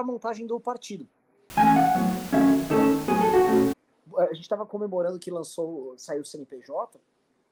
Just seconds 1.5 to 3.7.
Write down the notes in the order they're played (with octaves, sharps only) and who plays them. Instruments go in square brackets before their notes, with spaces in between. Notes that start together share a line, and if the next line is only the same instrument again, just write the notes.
[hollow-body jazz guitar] E3 A3 C#4 G#5
F#5
A2 F#3 B3
D#3 F#3 A3 C#4 E5
D#3 A3 C#4 A4
A2 F#3 B3 G#4
A4
F#4
B2 A3 C#4